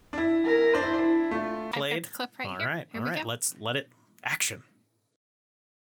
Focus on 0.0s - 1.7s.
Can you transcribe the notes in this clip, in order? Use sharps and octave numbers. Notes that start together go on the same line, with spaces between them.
D4
E4
A#4
D4 C5
E4
D4
E4
A3 F4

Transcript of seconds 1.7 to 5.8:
played. right all here. right, Here all right. go. Let's let it action.